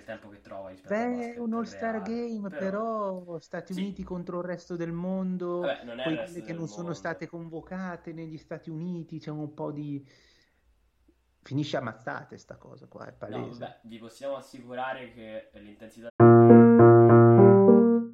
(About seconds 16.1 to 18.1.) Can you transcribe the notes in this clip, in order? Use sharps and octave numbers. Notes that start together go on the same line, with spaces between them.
A#2
A#3
A#2
A#2
G3
A#3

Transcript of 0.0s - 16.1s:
tempo che trova rispetto Beh, è un all-star game, però, però Stati sì. Uniti contro il resto del mondo, Vabbè, non poi quelle che non mondo. sono state convocate negli Stati Uniti, c'è un po' di... Finisce ammazzate sta cosa qua, è palese. No, beh, vi possiamo assicurare che l'intensità